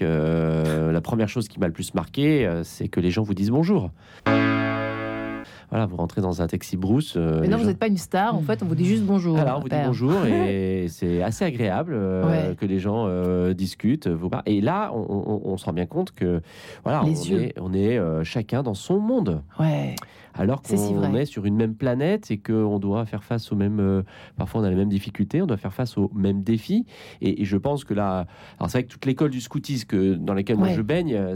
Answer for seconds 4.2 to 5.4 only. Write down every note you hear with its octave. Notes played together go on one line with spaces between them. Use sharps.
A2 C#4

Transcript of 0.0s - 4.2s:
la première chose qui m'a le plus marqué, c'est que les gens vous disent bonjour.